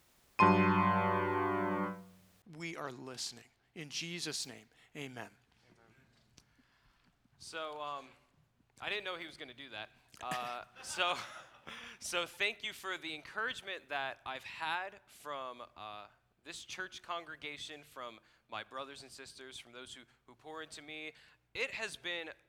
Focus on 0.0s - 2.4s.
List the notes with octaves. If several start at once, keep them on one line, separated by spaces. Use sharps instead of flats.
G2 F#3 A5 C6 D#7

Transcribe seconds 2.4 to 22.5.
We are listening. In Jesus' name, amen. So, um, I didn't know he was going to do that. Uh, so, so, thank you for the encouragement that I've had from uh, this church congregation, from my brothers and sisters, from those who, who pour into me. It has been